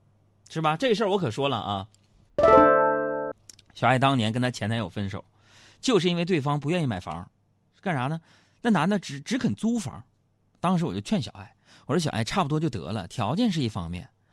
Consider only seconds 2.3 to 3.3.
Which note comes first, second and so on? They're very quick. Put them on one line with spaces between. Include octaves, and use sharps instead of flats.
D5 E5 A4 C5 D4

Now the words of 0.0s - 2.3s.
是吧？这事儿我可说了啊，